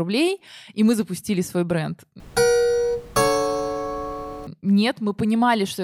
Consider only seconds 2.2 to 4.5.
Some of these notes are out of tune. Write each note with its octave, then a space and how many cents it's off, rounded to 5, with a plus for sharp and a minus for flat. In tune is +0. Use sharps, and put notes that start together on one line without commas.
A#4 +40 F#5 +25
D3 +0 C#5 +0 C#6 +0